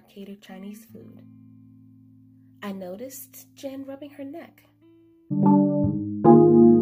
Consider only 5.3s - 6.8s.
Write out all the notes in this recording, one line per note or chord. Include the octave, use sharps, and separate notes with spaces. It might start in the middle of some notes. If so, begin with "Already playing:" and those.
Already playing: D3 G3 D4
G3 D4
G#2
D#3 A#3 F4 G#4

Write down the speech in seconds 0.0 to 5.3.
catered Chinese food. I noticed Jen rubbing her neck.